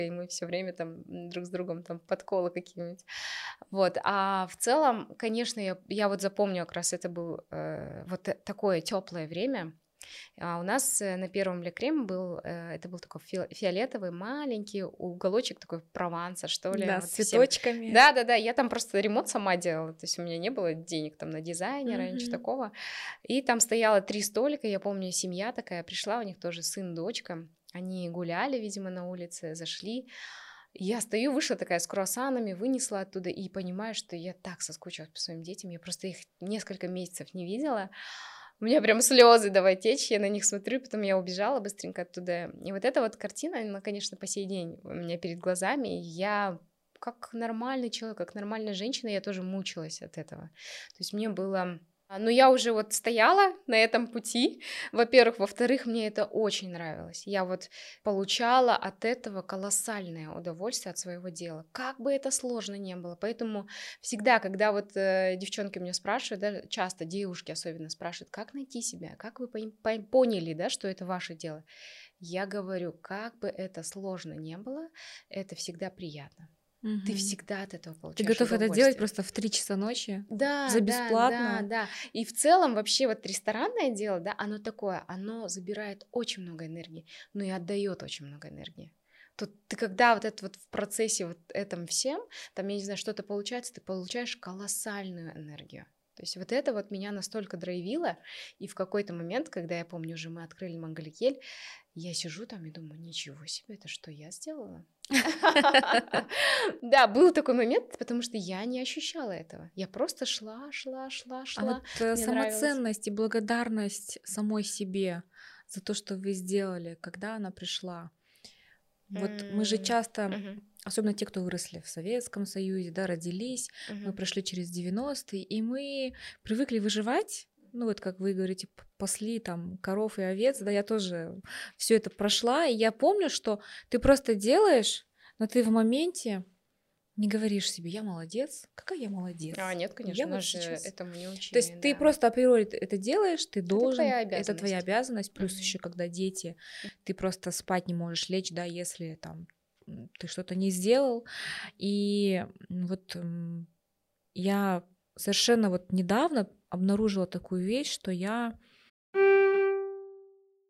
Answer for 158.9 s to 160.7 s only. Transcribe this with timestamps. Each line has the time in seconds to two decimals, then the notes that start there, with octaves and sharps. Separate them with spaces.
159.15 G4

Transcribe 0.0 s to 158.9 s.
и мы все время там друг с другом там подколы какие-нибудь. Вот. А в целом, конечно, я, я вот запомню как раз это был э, вот такое теплое время, а у нас э, на первом лекрем был, э, это был такой фиолетовый маленький уголочек такой Прованса, что ли. Да, вот с цветочками. Всем. Да, да, да, я там просто ремонт сама делала, то есть у меня не было денег там на дизайнера, mm-hmm. ничего такого. И там стояло три столика, я помню, семья такая пришла, у них тоже сын, дочка, они гуляли, видимо, на улице, зашли, я стою, вышла такая с круассанами, вынесла оттуда и понимаю, что я так соскучилась по своим детям, я просто их несколько месяцев не видела. У меня прям слезы давай течь, я на них смотрю, потом я убежала быстренько оттуда. И вот эта вот картина, она, конечно, по сей день у меня перед глазами. Я как нормальный человек, как нормальная женщина, я тоже мучилась от этого. То есть мне было но я уже вот стояла на этом пути, во-первых. Во-вторых, мне это очень нравилось. Я вот получала от этого колоссальное удовольствие от своего дела. Как бы это сложно не было. Поэтому всегда, когда вот э, девчонки меня спрашивают, да, часто девушки особенно спрашивают, как найти себя, как вы поняли, да, что это ваше дело. Я говорю, как бы это сложно не было, это всегда приятно. Угу. Ты всегда от этого получаешь. Ты готов это делать просто в 3 часа ночи? Да, за бесплатно. Да, да, да. И в целом вообще вот ресторанное дело, да, оно такое, оно забирает очень много энергии, но и отдает очень много энергии. Тут ты когда вот это вот в процессе вот этом всем, там, я не знаю, что-то получается, ты получаешь колоссальную энергию. То есть вот это вот меня настолько драйвило, и в какой-то момент, когда я помню, уже мы открыли Мангаликель, я сижу там и думаю, ничего себе, это что я сделала? Да, был такой момент, потому что я не ощущала этого. Я просто шла, шла, шла, шла. А вот э, самоценность и благодарность самой себе за то, что вы сделали, когда она пришла. Вот мы же часто, особенно те, кто выросли в Советском Союзе, да, родились, мы прошли через 90-е, и мы привыкли выживать. Ну вот как вы говорите, пасли там коров и овец, да, я тоже все это прошла, и я помню, что ты просто делаешь, но ты в моменте не говоришь себе, я молодец, какая я молодец. А, нет, конечно, я вот сейчас... этому не учили. То есть да. ты просто априори это делаешь, ты должен, это твоя обязанность, это твоя обязанность плюс mm-hmm. еще когда дети, ты просто спать не можешь лечь, да, если там ты что-то не сделал. И вот я совершенно вот недавно обнаружила такую вещь, что я